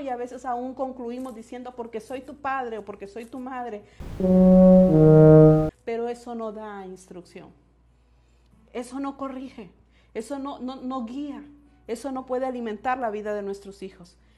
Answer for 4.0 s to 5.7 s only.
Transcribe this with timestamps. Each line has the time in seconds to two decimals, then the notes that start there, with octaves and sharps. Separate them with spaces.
4.20 F#3
4.89 D#3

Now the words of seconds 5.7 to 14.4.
Pero eso no da instrucción. Eso no corrige. Eso no, no, no guía. Eso no puede alimentar la vida de nuestros hijos.